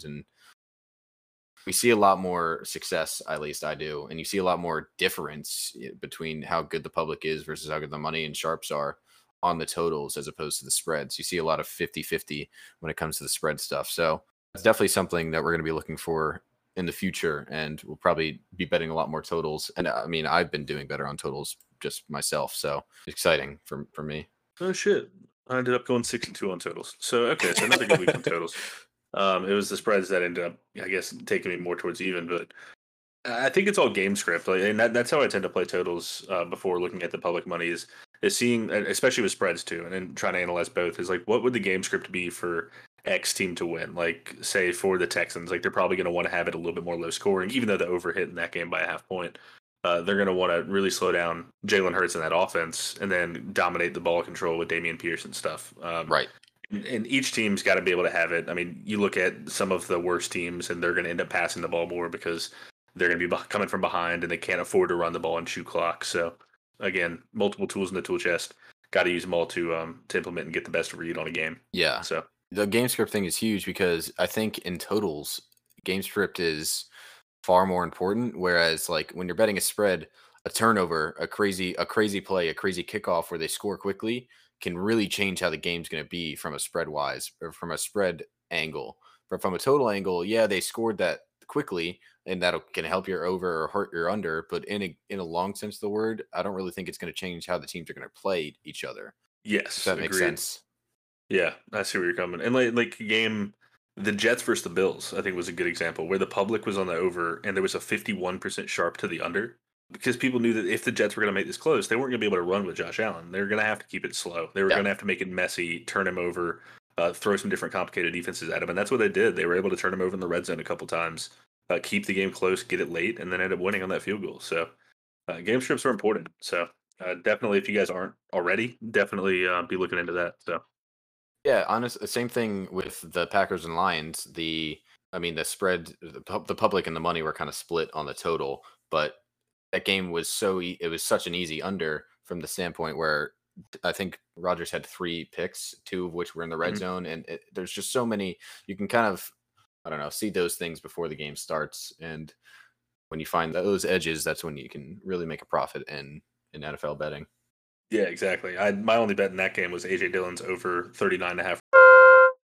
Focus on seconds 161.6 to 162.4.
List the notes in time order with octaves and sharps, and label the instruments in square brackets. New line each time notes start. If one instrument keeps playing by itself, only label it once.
[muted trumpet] C5 [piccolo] F6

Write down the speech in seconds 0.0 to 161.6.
And we see a lot more success, at least I do. And you see a lot more difference eh, between how good the public is versus how good the money and sharps are on the totals as opposed to the spreads. You see a lot of 50 50 when it comes to the spread stuff. So it's definitely something that we're going to be looking for in the future. And we'll probably be betting a lot more totals. And I mean, I've been doing better on totals just myself. So exciting for for me. Oh shit! I ended up going six and two on totals. So okay, so another good week on totals. Um, it was the spreads that ended up, I guess, taking me more towards even. But I think it's all game script, like, and that, that's how I tend to play totals uh, before looking at the public money. Is is seeing, especially with spreads too, and then trying to analyze both. Is like, what would the game script be for X team to win? Like, say for the Texans, like they're probably going to want to have it a little bit more low scoring, even though the over hit in that game by a half point uh, they're going to want to really slow down Jalen Hurts in that offense and then dominate the ball control with Pierce and stuff. Um, right. and each team's got to be able to have it. I mean, you look at some of the worst teams, and they're going to end up passing the ball more because they're going to be coming from behind, and they can't afford to run the ball and shoot clock. So, again, multiple tools in the tool chest. Got to use them all to um to implement and get the best read on a game. Yeah. So the game script thing is huge because I think in totals, game script is far more important. Whereas like when you're betting a spread, a turnover, a crazy, a crazy play, a crazy kickoff where they score quickly can really change how the game's going to be from a spread wise or from a spread angle. But from a total angle, yeah, they scored that quickly and that can help your over or hurt your under. But in a in a long sense of the word, I don't really think it's going to change how the teams are going to play each other. Yes, If that makes sense. Yeah, I see where you're coming. And like like game, the Jets versus the Bills, I think was a good example where the public was on the over and there was a 51% sharp to the under because people knew that if the Jets were going to make this close, they weren't going to be able to run with Josh Allen. They were going to have to keep it slow. They were Yeah. going to have to make it messy, turn him over, uh, throw some different complicated defenses at him, and that's what they did. They were able to turn him over in the red zone a couple times, uh, keep the game close, get it late, and then end up winning on that field goal. So uh, game scripts are important. So uh, definitely, if you guys aren't already, definitely uh, be looking into that. So. Yeah, honest. Same thing with the Packers and Lions. The, I mean, the spread, the, the public and the money were kind of split on the total, but that game was so it was such an easy under from the standpoint where I think Rodgers had three picks, two of which were in the red Mhm. zone, and it, there's just so many. You can kind of, I don't know, see those things before the game starts, and when you find those edges, that's when you can really make a profit in in NFL betting. Yeah, exactly. I my only bet in that game was AJ Dillon's over 39 and a half